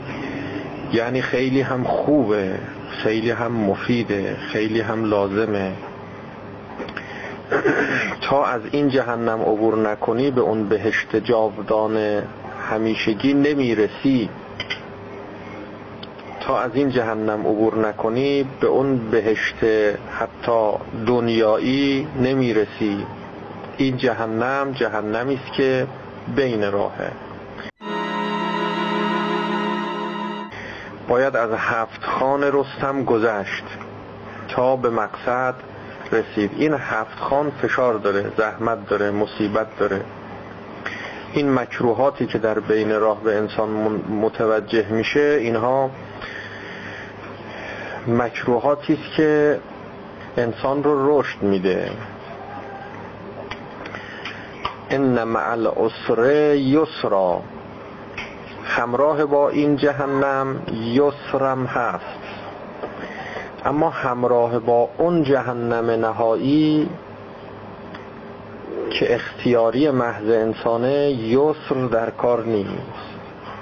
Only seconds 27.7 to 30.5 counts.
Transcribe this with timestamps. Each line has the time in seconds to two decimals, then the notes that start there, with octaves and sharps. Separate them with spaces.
27.84 F3 G#3 D4 E4 A#5 B5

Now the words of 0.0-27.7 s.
یعنی خیلی هم خوبه خیلی هم مفیده خیلی هم لازمه. تا از این جهنم عبور نکنی به اون بهشت جاودان همیشگی نمی‌رسی. تا از این جهنم عبور نکنی به اون بهشت حتی دنیایی نمی‌رسی. این جهنم جهنمی است که بین راهه.